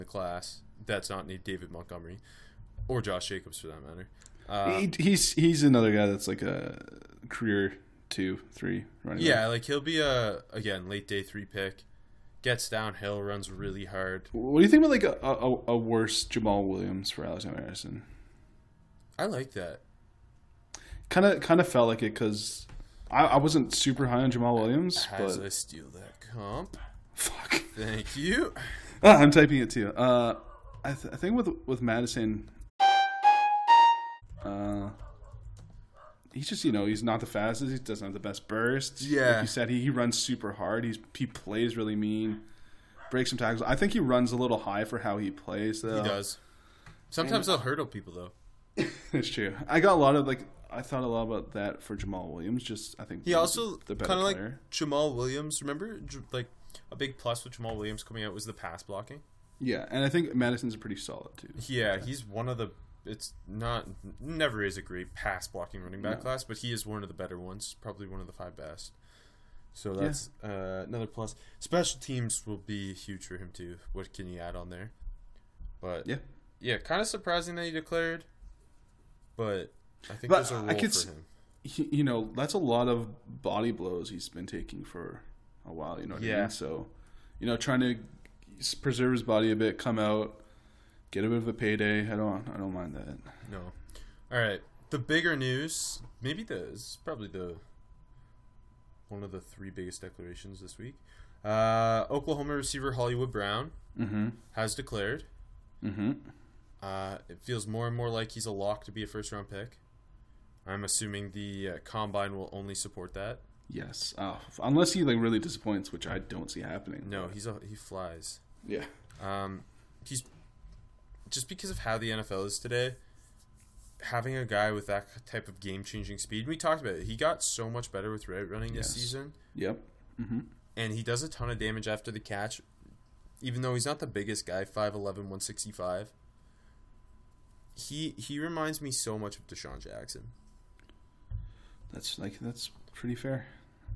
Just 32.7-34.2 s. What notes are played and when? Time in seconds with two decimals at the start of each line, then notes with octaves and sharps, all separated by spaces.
32.80 G5
33.24 G#5
33.68 A#5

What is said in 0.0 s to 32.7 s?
the class. That's not David Montgomery or Josh Jacobs for that matter. Uh, he, he's he's another guy that's like a career two, three running yeah, back. like he'll be a again late day three pick. Gets downhill, runs really hard. What do you think about like a, a, a worse Jamaal Williams for Alexander Mattison? I like that. Kind of kind of felt like it because I, I wasn't super high on Jamaal Williams, As but I steal that comp, fuck. thank you. Ah, I'm typing it too. Uh, I, th- I think with with Mattison,